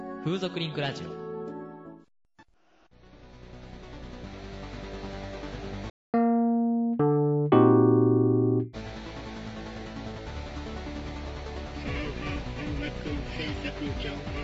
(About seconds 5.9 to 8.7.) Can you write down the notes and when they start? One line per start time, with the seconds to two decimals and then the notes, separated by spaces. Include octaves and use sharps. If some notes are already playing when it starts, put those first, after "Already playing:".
6.14 A#3
6.99 D3
7.52 A#2 C4 D#4 F#4 G4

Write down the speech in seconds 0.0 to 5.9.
風俗リンクラジオ。